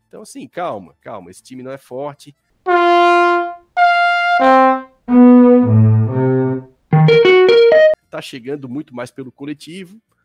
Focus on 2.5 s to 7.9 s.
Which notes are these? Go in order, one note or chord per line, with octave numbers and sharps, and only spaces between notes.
F4
F5
C4
B3
A2
C3
D#3
A#4
F#4
A#4
D#5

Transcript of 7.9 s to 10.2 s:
tá chegando muito mais pelo coletivo.